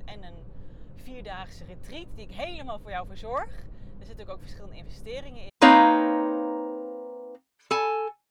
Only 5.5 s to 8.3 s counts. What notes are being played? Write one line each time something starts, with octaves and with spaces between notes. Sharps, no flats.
A#3 C4 D#4 B4 C#5 F5
A4 G#5